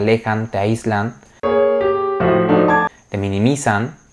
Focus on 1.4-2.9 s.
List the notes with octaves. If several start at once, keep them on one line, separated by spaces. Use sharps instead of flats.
A#3 G#4 C#5
G4
A2 F3 F#4 E5 F#5
F3 A3 D4 D#4 F#4
A5 D6 G#6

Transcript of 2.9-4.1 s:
te minimizan.